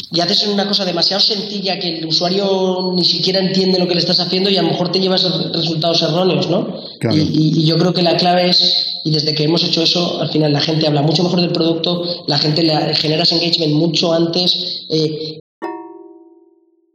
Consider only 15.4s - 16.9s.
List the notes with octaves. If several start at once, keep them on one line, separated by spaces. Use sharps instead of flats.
E4 F4 G4 D#5 F#5 A#5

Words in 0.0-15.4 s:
Y haces una cosa demasiado sencilla que el usuario ni siquiera entiende lo que le estás haciendo y a lo mejor te llevas resultados erróneos, ¿no? Y, yo creo que la clave es, y desde que hemos hecho eso, al final la gente habla mucho mejor del producto, la gente le generas engagement mucho antes, eh,